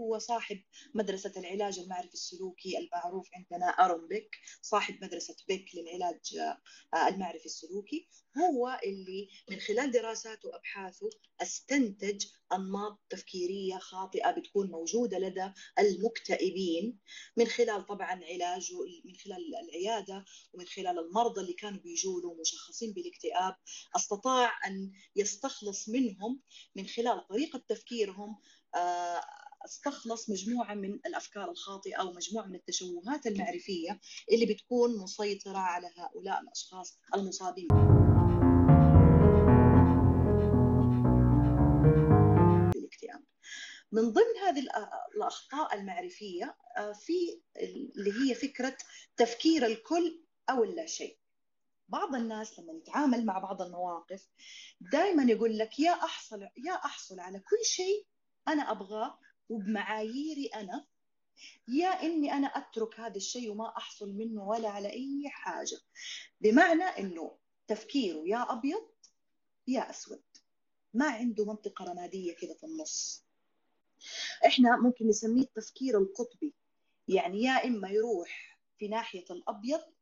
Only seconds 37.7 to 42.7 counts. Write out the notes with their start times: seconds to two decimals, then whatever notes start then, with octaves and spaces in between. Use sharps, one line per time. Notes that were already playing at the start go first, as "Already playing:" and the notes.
Already playing: F#1 G#2
37.89 A#1
38.16 F3
38.42 F2
38.68 D#2
38.94 F1
39.21 G#3
39.48 B2
39.73 F2
39.99 F1
40.26 G#3
40.53 B2
40.79 B2
41.05 B1
41.32 D3
41.57 D2
41.84 D#3
42.10 G#2
42.36 F3